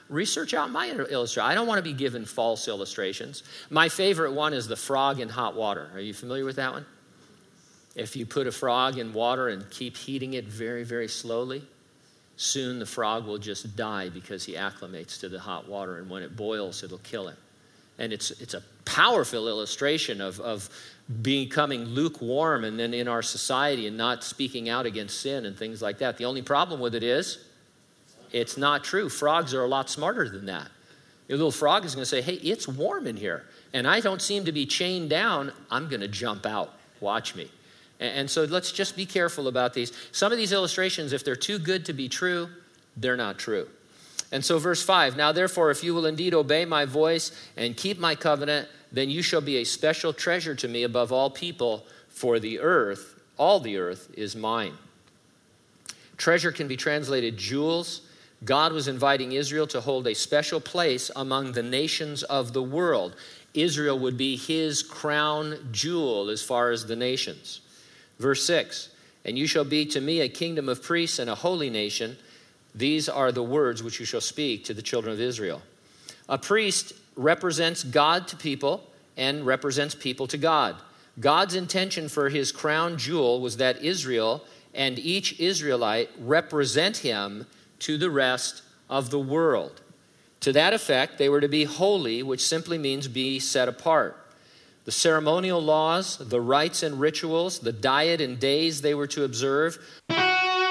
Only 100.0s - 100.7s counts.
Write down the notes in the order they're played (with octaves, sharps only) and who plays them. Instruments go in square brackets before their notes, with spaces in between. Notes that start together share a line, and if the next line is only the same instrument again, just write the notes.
[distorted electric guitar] E4
F#4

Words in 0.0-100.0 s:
Research out my illustration. I don't want to be given false illustrations. My favorite one is the frog in hot water. Are you familiar with that one? If you put a frog in water and keep heating it very, very slowly, soon the frog will just die because he acclimates to the hot water, and when it boils, it'll kill him. And it's, it's a powerful illustration of, of becoming lukewarm and then in our society and not speaking out against sin and things like that. The only problem with it is it's not true. Frogs are a lot smarter than that. Your little frog is going to say, Hey, it's warm in here, and I don't seem to be chained down. I'm going to jump out. Watch me. And so let's just be careful about these. Some of these illustrations, if they're too good to be true, they're not true. And so, verse 5 Now, therefore, if you will indeed obey my voice and keep my covenant, then you shall be a special treasure to me above all people, for the earth, all the earth, is mine. Treasure can be translated jewels, God was inviting Israel to hold a special place among the nations of the world. Israel would be his crown jewel as far as the nations. Verse 6 And you shall be to me a kingdom of priests and a holy nation. These are the words which you shall speak to the children of Israel. A priest represents God to people and represents people to God. God's intention for his crown jewel was that Israel and each Israelite represent him to the rest of the world. To that effect, they were to be holy, which simply means be set apart. The ceremonial laws, the rites and rituals, the diet and days they were to observe,